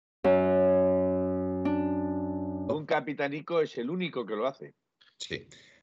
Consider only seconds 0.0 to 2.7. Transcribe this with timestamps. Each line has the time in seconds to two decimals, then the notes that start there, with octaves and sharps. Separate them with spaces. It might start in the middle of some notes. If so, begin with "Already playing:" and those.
0.24 F#2
1.65 D4